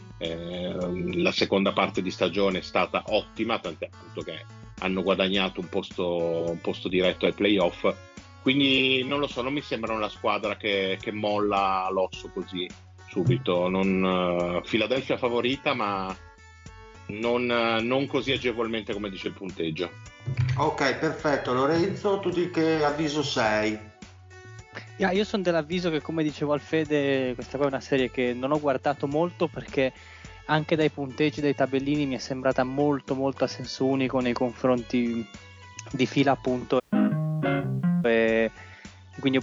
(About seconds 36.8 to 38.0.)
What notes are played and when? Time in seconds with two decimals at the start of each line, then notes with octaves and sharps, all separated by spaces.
36.93 G#3 B3 C4 D#4
37.11 D#3
37.42 D2 C#4 F#4 C#5 F5
37.63 C2
37.83 F3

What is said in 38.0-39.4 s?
e quindi ho